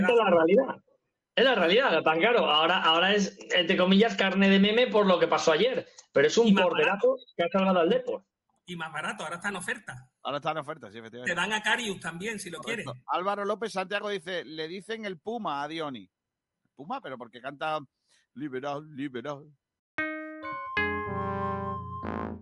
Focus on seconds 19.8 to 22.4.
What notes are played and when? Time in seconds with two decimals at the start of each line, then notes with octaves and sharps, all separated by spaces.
19.98 D#4
20.43 C#5 C6 F#6 C#7
20.77 F2 G#3 D4 G#4
21.06 F#2 B2 F3 G3
22.03 A1 F2 G#3 A#3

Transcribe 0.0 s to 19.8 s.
es la realidad. Es la realidad, tan claro. Ahora, ahora es, entre comillas, carne de meme por lo que pasó ayer. Pero es un porterazo que ha salvado al Depor. Y más barato, ahora está en oferta. Ahora está en oferta, sí, Te efectivamente. dan a Carius también, si lo quieres. Álvaro López Santiago dice, le dicen el Puma a Dioni. Puma, pero porque canta liberal, liberal,